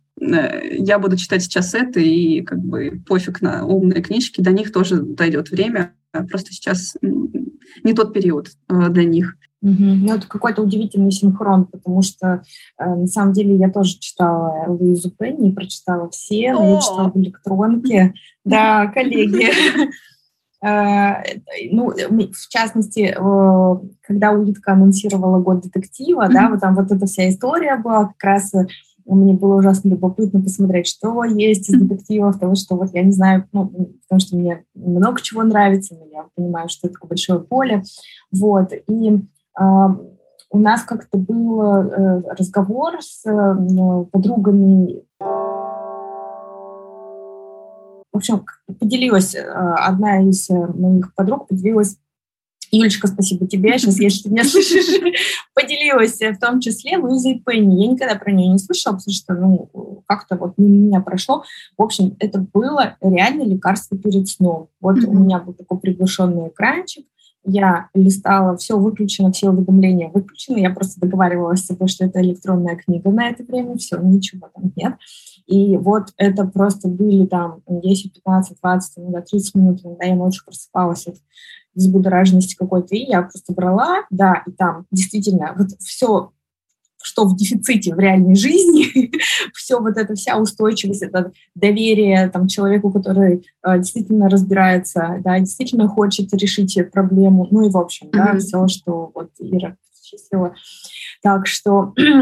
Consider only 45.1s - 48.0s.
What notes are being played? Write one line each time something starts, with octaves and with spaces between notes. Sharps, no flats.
G3 A3